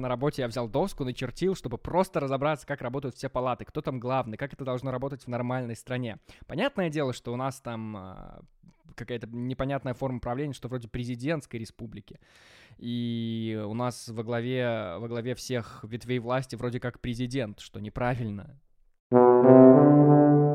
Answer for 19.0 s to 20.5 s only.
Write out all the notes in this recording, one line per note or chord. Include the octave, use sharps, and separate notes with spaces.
B2
C3
D3
D3